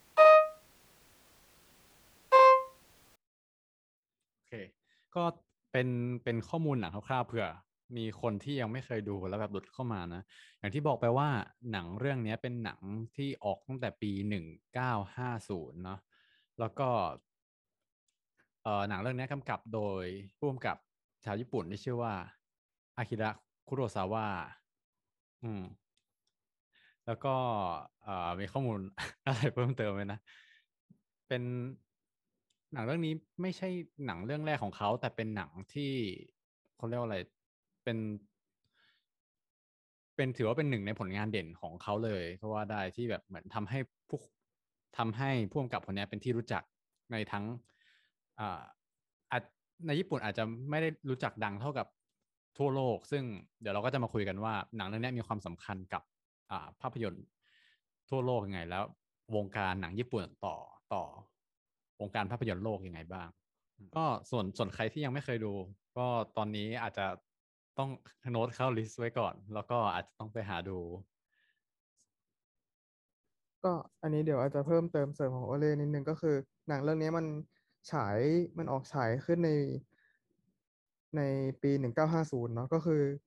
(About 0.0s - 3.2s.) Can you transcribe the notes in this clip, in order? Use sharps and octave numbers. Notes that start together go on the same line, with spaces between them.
D#5
C5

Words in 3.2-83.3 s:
โอเคก็เป็นเป็นข้อมูลหนังคร่าวๆเผื่อมีคนที่ยังไม่เคยดูแล้วแบบหลุดเข้ามานะอย่างที่บอกไปว่าหนังเรื่องนี้เป็นหนังที่ออกตั้งแต่ปีหนึ่งเก้าห้าศูนย์เนาะแล้วก็เอ่อหนังเรื่องนี้กำกับโดยผู้กำกับชาวญี่ปุ่นที่ชื่อว่าอากิระคุโรซาวะอืมแล้วก็เอ่อมีข้อมูลอะไรเพิ่มเติมไหมนะเป็นหนังเรื่องนี้ไม่ใช่หนังเรื่องแรกของเขา แต่เป็นหนังที่เขาเรียกว่าอะไรเป็นเป็นถือว่าเป็นหนึ่งในผลงานเด่นของเขาเลยก็ว่าได้ที่แบบเหมือนทำให้ผู้ทำให้ผู้กำกับคนนี้เป็นที่รู้จักในทั้งอ่าอาจในญี่ปุ่นอาจจะไม่ได้รู้จักดังเท่ากับทั่วโลก ซึ่งเดี๋ยวเราก็จะมาคุยกันว่าหนังเรื่องนี้มีความสำคัญกับอ่าภาพยนตร์ทั่วโลกยังไง แล้ววงการหนังญี่ปุ่นต่อต่อวงการภาพยนตร์โลกยังไงบ้างก็ส่วนส่วนใครที่ยังไม่เคยดูก็ตอนนี้อาจจะต้องโน้ตเข้าลิสต์ไว้ก่อน แล้วก็อาจจะต้องไปหาดูก็อันนี้เดี๋ยวอาจจะเพิ่มเติมเสริมของโอเล่นิดนึงก็คือหนังเรื่องนี้มันฉายมันออกฉายขึ้นในในปีหนึ่งเก้าห้าศูนย์เนาะก็คือ